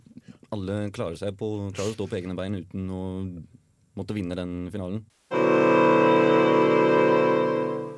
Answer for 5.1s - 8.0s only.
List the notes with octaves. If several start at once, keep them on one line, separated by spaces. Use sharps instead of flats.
B2 D3 F#3 E4 C5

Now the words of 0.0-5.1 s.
alle klarer, seg på, klarer å stå på egne bein uten å måtte vinne den finalen.